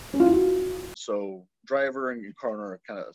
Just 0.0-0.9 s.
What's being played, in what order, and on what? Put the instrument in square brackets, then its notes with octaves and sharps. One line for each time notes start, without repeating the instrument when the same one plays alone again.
[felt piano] C#4
F4
E4
F#4